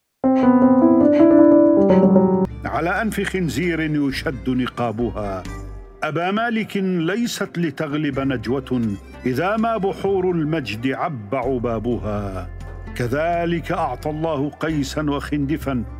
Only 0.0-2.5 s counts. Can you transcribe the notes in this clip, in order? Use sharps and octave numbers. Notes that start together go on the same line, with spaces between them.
C4
B3
C4
E4
D4
E4
D4
E4
D4
G3
F#3
F#3
G3
F#3